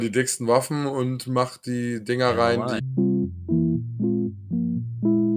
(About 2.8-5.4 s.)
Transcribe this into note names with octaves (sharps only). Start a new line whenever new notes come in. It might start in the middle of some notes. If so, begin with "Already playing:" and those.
Already playing: C3
G3 C4 F4
F2
E3 A#3 E4
A#2
G#3 C4 F4
G2
F3 A#3
A#2
G#3 E4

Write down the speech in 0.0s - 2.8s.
die dicksten Waffen und mache die Dinger Ja, rein, normal.